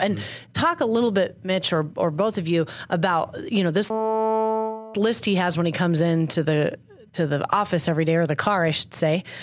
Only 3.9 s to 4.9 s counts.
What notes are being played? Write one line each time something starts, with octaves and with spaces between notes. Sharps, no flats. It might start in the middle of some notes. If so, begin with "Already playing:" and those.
Already playing: A3